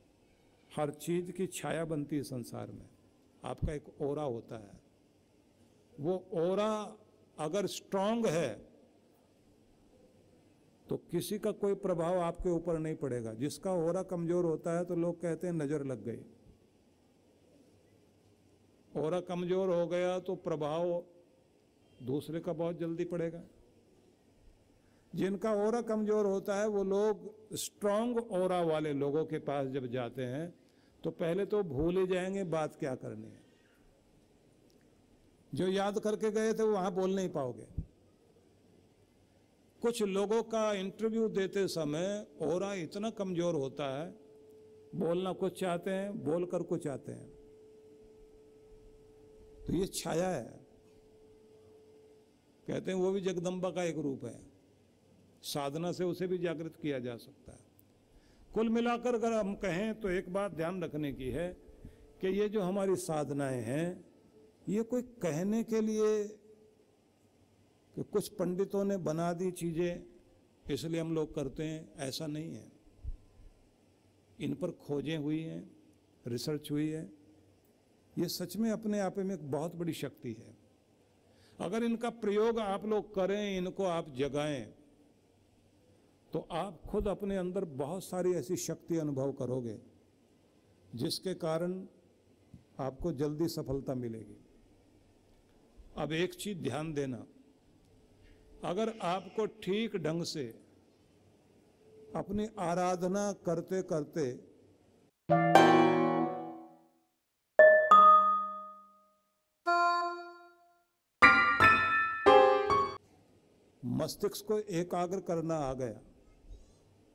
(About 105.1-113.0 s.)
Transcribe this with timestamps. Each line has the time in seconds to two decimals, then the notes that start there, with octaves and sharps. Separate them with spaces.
105.29 E3 D5 F5
105.55 A#2 B3 C#4 E4 F#4 G5
107.59 D#5
107.91 D#6
109.67 F4
111.22 D6 F6 A#6 B6 D7
111.60 E6 A6 D#7
112.26 G4 G#4 C5 D6
112.70 C#6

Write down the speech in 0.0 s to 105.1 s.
हर चीज़ की छाया बनती है संसार में। आपका एक ओरा होता है। वो ओरा अगर स्ट्रांग है तो किसी का कोई प्रभाव आपके ऊपर नहीं पड़ेगा। जिसका ओरा कमज़ोर होता है तो लोग कहते हैं नज़र लग गई। ओरा कमज़ोर हो गया तो प्रभाव दूसरे का बहुत जल्दी पड़ेगा। जिनका ओरा कमज़ोर होता है वो लोग स्ट्रांग ओरा वाले लोगों के पास जब जाते हैं तो पहले तो भूल ही जाएँगे बात क्या करनी है। जो याद करके गए थे वहाँ बोल नहीं पाओगे। कुछ लोगों का इंटरव्यू देते समय ओरा इतना कमज़ोर होता है, बोलना कुछ चाहते हैं, बोलकर कुछ आते हैं। तो ये छाया है। कहते हैं वो भी जगदम्बा का एक रूप है। साधना से उसे भी जागृत किया जा सकता है। कुल मिलाकर अगर हम कहें तो एक बात ध्यान रखने की है कि ये जो हमारी साधनाएँ हैं, ये कोई कहने के लिए कि कुछ पंडितों ने बना दी चीज़ें, इसलिए हम लोग करते हैं, ऐसा नहीं है। इन पर खोजें हुई हैं, रिसर्च हुई है। ये सच में अपने आप में एक बहुत बड़ी शक्ति है। अगर इनका प्रयोग आप लोग करें, इनको आप जगाएँ तो आप खुद अपने अंदर बहुत सारी ऐसी शक्ति अनुभव करोगे, जिसके कारण आपको जल्दी सफलता मिलेगी। अब एक चीज़ ध्यान देना। अगर आपको ठीक ढंग से अपनी आराधना करते करते